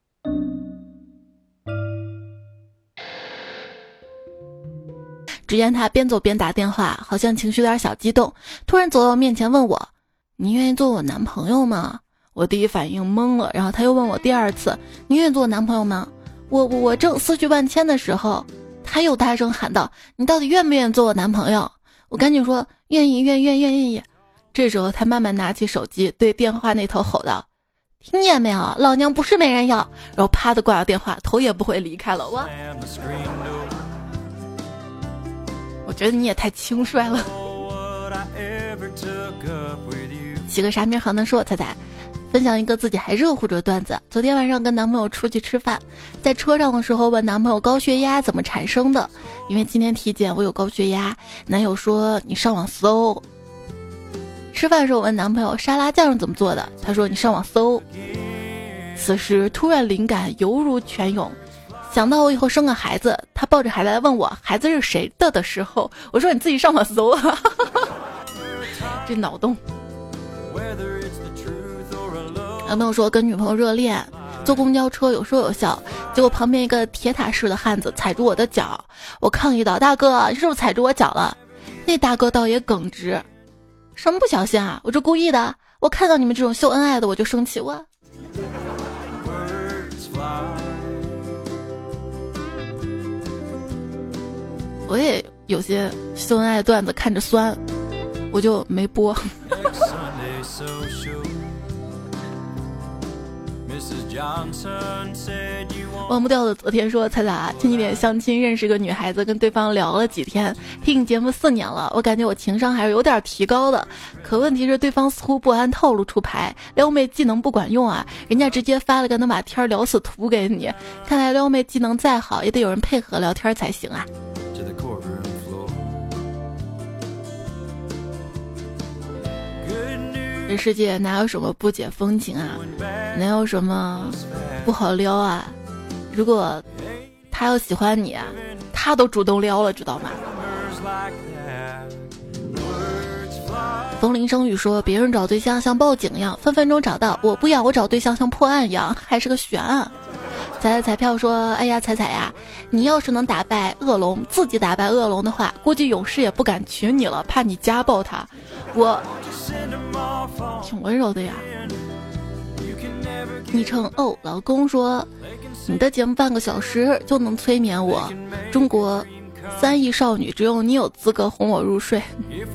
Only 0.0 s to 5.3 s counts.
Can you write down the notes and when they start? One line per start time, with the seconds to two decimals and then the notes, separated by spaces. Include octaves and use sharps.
0.25 C2 F#3 B3 C4 D4 D#5
1.66 G#2 E4 D5 F6 D#7
2.99 A4 B4 C5 E5 F5
4.02 C5
4.27 F4
4.41 D3
4.64 D#3
4.89 B4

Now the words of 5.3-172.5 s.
只见她边走边打电话，好像情绪有点小激动，突然走到我面前问我：“你愿意做我男朋友吗？”我第一反应懵了，然后他又问我第二次：“你愿意做我男朋友吗？”我我我正思绪万千的时候，他又大声喊道：“你到底愿不愿意做我男朋友？”我赶紧说愿意，愿愿愿意。这时候他慢慢拿起手机，对电话那头吼道：“听见没有？老娘不是没人要。”然后啪的挂了电话，头也不回离开了。我，我觉得你也太轻率了。起个啥名好呢？说彩彩。分享一个自己还热乎着的段子。昨天晚上跟男朋友出去吃饭，在车上的时候问男朋友高血压怎么产生的，因为今天体检我有高血压。男友说你上网搜。吃饭时候问男朋友沙拉酱是怎么做的，他说你上网搜。此时突然灵感犹如泉涌，想到我以后生个孩子，他抱着孩子来问我孩子是谁的的时候，我说你自己上网搜啊。这脑洞。男朋友说跟女朋友热恋，坐公交车有说有笑，结果旁边一个铁塔式的汉子踩住我的脚，我抗议道：“大哥，你是不是踩住我脚了？”那大哥倒也耿直：“什么不小心啊？我这故意的。我看到你们这种秀恩爱的，我就生气。”我，我也有些秀恩爱段子看着酸，我就没播。忘不掉的昨天说，彩彩，前几天相亲认识个女孩子，跟对方聊了几天，听你节目四年了，我感觉我情商还是有点提高的。可问题是，对方似乎不按套路出牌，撩妹技能不管用啊，人家直接发了个能把天聊死图给你。看来撩妹技能再好，也得有人配合聊天才行啊。这世界哪有什么不解风情啊？哪有什么不好撩啊？如果他要喜欢你，他都主动撩了，知道吗？风铃声雨说：“别人找对象像报警一样，分分钟找到；我不要，我找对象像破案一样，还是个悬案。”彩彩彩票说：“哎呀，彩彩呀，你要是能打败恶龙，自己打败恶龙的话，估计勇士也不敢娶你了，怕你家暴他。”我。挺温柔的呀。昵称哦，老公说你的节目半个小时就能催眠我。中国三亿少女，只有你有资格哄我入睡。